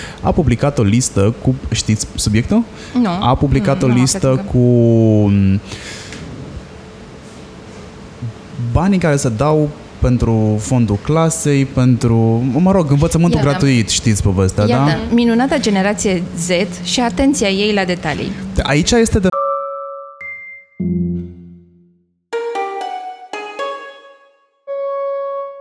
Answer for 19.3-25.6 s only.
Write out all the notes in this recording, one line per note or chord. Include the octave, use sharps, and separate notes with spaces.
C#5 D6 E6
C7
F2
A#4
G4
F#5
G#4
C#5
C#5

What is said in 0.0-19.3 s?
a publicat o listă cu, știți subiectul? Nu. A publicat Mm, o nu am listă aflat încă. cu mm, banii care se dau pentru fondul clasei, pentru, mă rog, învățământul Iată. gratuit, știți povestea, da? Iată, minunata generație Z și atenția ei la detalii. Aici este de